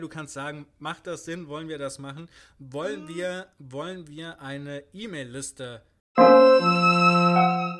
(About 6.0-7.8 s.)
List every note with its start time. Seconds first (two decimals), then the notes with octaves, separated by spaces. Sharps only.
6.18 A#3 C#4 C5 E6
6.59 F3
7.36 F#5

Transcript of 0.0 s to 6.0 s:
du kannst sagen, macht das Sinn? Wollen wir das machen? Wollen wir, wollen wir eine E-Mail-Liste